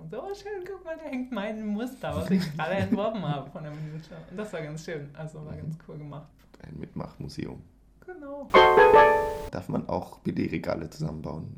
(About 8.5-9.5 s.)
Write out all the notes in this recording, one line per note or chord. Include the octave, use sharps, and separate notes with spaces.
F#4 A4 C5 D#5 C6 C#6
G#4 A4 B4 G#5
A4 D5 G#5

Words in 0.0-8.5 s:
man so, oh schön, guck mal, da hängt mein Muster, was ich gerade entworfen habe von dem Bildschirm. Und das war ganz schön. Also war ganz cool gemacht. Ein Mitmachmuseum. Genau.